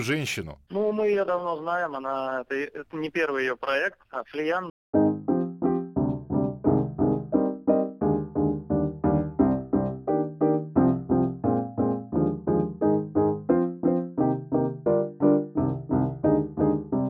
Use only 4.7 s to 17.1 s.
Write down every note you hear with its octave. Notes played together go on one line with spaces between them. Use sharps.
G#2 D#3 G#3 C4 D#4
F3 C4 G4
F3 C4 G4
D2 C3 G3
D2 C3 G3
C2 C3 D#3 G#3
C2 C3 D#3 G#3
G3 C4 D#4 A#4 D#5
G3 C4 D#4 A#4 D#5
D#2 D3 G#3
D#2 D3 G#3
D#2 D3 G3 D4
D#2 D3 G3 D4
C2 C3 G3 C4 G4
C2 C3 G3 C4 G4
D#3 A#3 D4 G4 D5
D#3 A#3 D4 G4 D5
C2 C3 F3 C4 G4
C2 C3 F3 C4 G4
A#2 G#3 C4
A#2 G#3 C4
D#2 D3 F3 G#3
D#2 D3 F3 G#3
G#2 D#3 G#3 D#4 G#4
G#2 D#3 G#3 D#4 G#4
F3 C4 F4 C5
F3 C4 F4 C5
C3 D#3 A#3 D#4 G4
C3 D#3 A#3 D#4 G4
D3 G3 D4 F4 A#4
D3 G3 D4 F4 A#4
C2 C3 D#3
C2 C3 D#3
D#2 D3 G#3 D#4 G#4
D#2 D3 G#3 D#4 G#4
C3 G3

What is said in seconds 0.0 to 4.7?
женщину? Ну, мы ее давно знаем, она это, это не первый ее проект, а Флиян